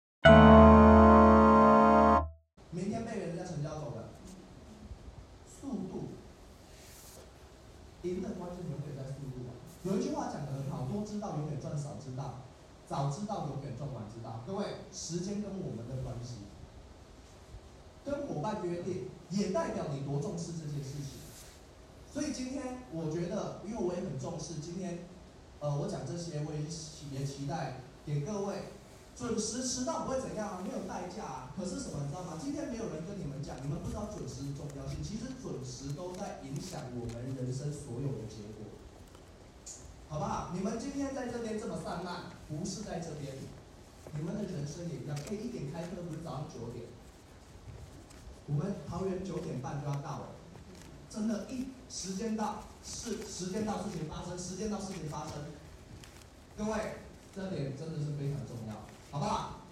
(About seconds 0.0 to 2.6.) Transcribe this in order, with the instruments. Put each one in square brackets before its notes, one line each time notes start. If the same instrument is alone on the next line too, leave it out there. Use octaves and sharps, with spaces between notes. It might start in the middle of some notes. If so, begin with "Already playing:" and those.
[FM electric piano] D#2 E5 [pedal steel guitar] A3 F#5 [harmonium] C#4 D#4 F4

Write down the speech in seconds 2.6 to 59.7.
明天被人家成交走了？速度，赢的关键永远在速度啊。有一句话讲的很好，多知道永远赚少知道，早知道永远赚晚知道。各位，时间跟我们的关系。跟伙伴约定，也代表你多重视这件事情。所以今天我觉得，因为我也很重视今天，呃，我讲这些，我也期也期待给各位准时迟到不会怎样啊，没有代价啊。可是什么，你知道吗？今天没有人跟你们讲，你们不知道准时的重要性。其实准时都在影响我们人生所有的结果，好不好？你们今天在这边这么散漫，不是在这边，你们的人生也一样。可以一点开课，不是早上九点。我们桃园九点半就要到了，真的，一时间到，是时间到，事情发生，时间到，事情发生。各位，这点真的是非常重要，好不好？